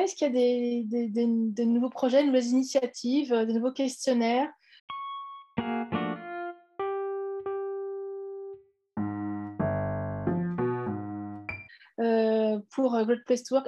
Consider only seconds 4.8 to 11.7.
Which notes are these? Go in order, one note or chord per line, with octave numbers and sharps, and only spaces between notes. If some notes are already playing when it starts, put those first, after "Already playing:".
C#6
A#3 F#4 G#4 F5
F3 A3 A#3 D4 F#4
F4
G4
G4
G#2
G1
F3
B2
G#2
D7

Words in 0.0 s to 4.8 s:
Est-ce qu'il y a des, nouveaux projets, de nouvelles initiatives, euh, de nouveaux questionnaires